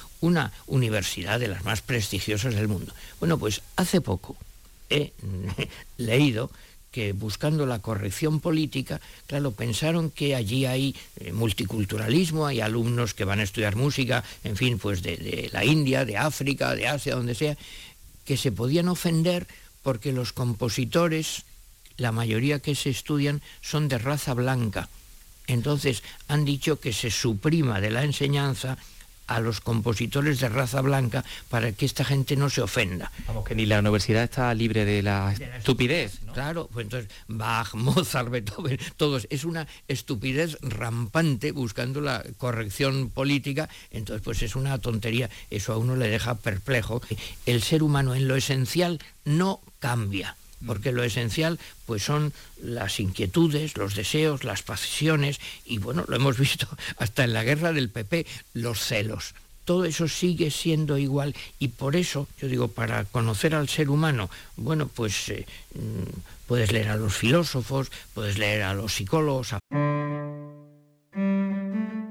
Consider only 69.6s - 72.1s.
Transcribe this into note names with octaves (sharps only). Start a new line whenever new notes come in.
D3
G3
A3